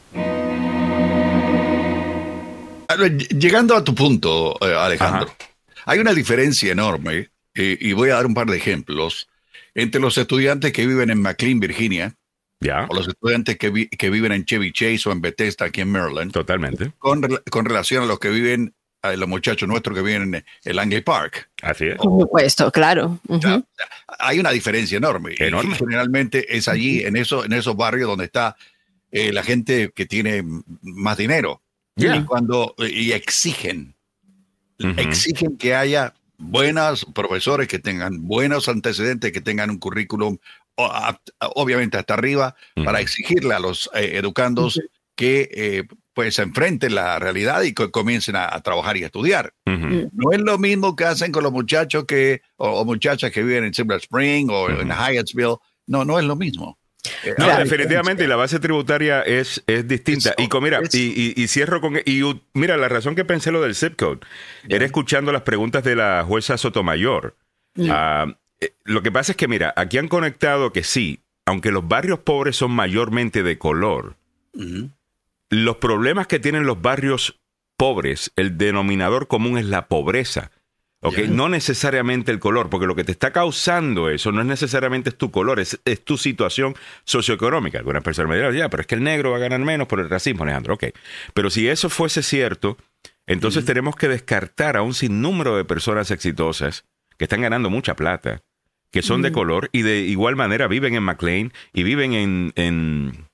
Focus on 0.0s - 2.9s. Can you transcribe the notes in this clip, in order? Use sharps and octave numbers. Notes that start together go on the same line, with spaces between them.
F2 F3 B3 D#4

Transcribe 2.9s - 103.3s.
llegando a tu punto, eh, Alejandro, Ajá. hay una diferencia enorme eh, y voy a dar un par de ejemplos. Entre los estudiantes que viven en McLean, Virginia, Ya, o los estudiantes que, vi- que viven en Chevy Chase o en Bethesda, aquí en Maryland, totalmente. con, con relación a los que viven, a los muchachos nuestros que viven en el Langley Park. Así es. Por supuesto, claro. Hay una diferencia enorme. Y Enorme. generalmente es allí, en, eso, en esos barrios donde está eh, la gente que tiene más dinero. Y, cuando, y exigen, exigen que haya buenos profesores que tengan buenos antecedentes, que tengan un currículum, obviamente hasta arriba, para exigirle a los eh, educandos que eh, pues se enfrenten la realidad y que comiencen a, a trabajar y a estudiar. No es lo mismo que hacen con los muchachos que, o, o muchachas que viven en Silver Spring o en Hyattsville. No, no es lo mismo. Eh, No, definitivamente, y la base tributaria es, es distinta. Y con- mira, y, y- y cierro con. Y mira, la razón que pensé lo del zip code era escuchando las preguntas de la jueza Sotomayor. Ah, eh, lo que pasa es que, mira, aquí han conectado que sí, aunque los barrios pobres son mayormente de color, los problemas que tienen los barrios pobres, el denominador común es la pobreza. ¿ok? Ya. No necesariamente el color, porque lo que te está causando eso no es necesariamente es tu color, es, es tu situación socioeconómica. Algunas personas me dirán, ya, pero es que el negro va a ganar menos por el racismo, Alejandro. Ok. Pero si eso fuese cierto, entonces tenemos que descartar a un sinnúmero de personas exitosas que están ganando mucha plata, que son de color y de igual manera viven en McLean y viven en, en,